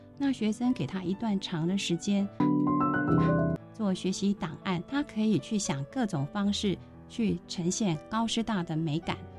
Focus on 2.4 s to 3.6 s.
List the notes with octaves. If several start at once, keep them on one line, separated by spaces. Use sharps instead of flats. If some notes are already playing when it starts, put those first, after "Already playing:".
Already playing: D3 F#3 B3 B5
C6
E6
F#6
E2 C3 E3 G3 D4 E6
C6
D5
E5